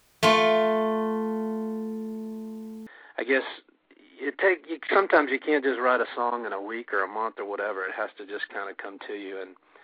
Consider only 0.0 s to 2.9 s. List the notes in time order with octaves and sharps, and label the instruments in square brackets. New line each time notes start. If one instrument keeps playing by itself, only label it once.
[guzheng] A3 F4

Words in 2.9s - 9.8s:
I guess it take you, sometimes you can't just write a song in a week or a month or whatever. It has to just kind of come to you, and